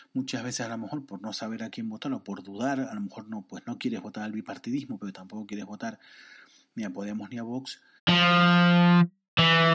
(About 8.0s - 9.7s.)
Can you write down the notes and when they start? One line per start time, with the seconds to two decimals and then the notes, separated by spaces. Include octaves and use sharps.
8.08 F3
9.38 E3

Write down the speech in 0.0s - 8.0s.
muchas veces a lo mejor por no saber a quién votar o por dudar, a lo mejor no pues no quieres votar al bipartidismo, pero tampoco quieres votar ni a Podemos ni a Vox